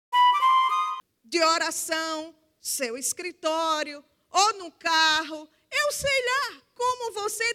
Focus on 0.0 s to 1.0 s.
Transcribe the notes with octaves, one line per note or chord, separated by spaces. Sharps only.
B5
D6
C6
D#6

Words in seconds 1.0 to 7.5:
de oração, seu escritório, ou no carro, eu sei lá como você